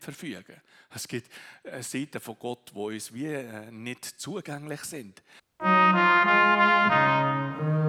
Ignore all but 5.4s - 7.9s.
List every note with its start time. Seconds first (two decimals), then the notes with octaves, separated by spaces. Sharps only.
5.62 F#3 D#4
5.93 F3 F4
6.26 G#3 F4
6.57 F4
6.89 C#3 D#4
7.53 D#3